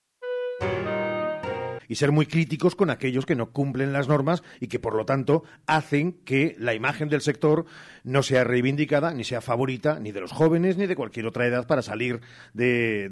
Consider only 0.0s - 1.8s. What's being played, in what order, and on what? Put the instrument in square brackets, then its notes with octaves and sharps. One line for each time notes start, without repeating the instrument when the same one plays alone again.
[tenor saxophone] B4
[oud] A#2 D#3 G3 [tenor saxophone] F#3
[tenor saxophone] D#4
[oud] B2 A#4 [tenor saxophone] C4